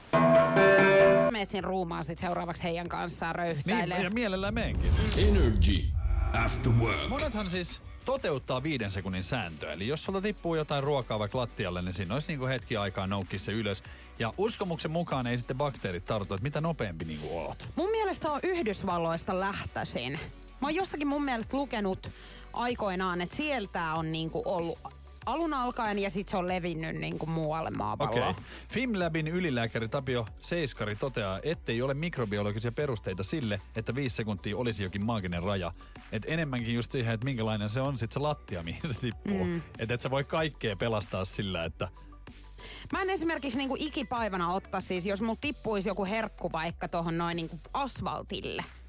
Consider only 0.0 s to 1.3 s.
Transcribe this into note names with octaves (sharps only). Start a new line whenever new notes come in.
E2
E2
G3
G3
E2